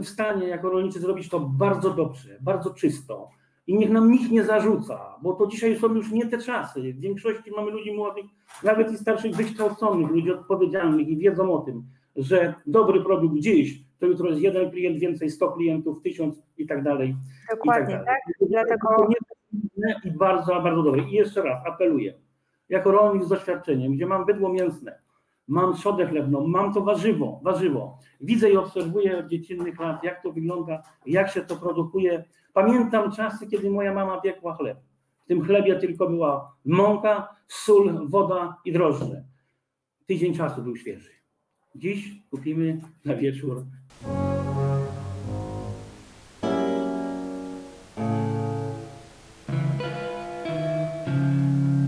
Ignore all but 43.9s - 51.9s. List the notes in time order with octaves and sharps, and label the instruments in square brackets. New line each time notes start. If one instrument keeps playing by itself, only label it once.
[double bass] F#1 C#4
C#3
G2
G#1
[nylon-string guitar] F#3 G3 A#3 C#4 E4
A2 C#3
[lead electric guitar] C#2 E3
F4 B4
D#3 E4
C#3 F3